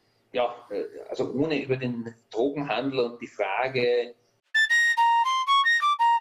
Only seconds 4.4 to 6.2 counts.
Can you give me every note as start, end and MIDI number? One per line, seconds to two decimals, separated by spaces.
4.54 4.64 93
4.69 4.92 94
4.97 5.22 82
5.24 5.42 84
5.46 5.63 85
5.64 5.79 94
5.81 5.93 86
5.99 6.16 82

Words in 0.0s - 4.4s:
ja, äh, also ohne über den Drogenhandel und die Frage,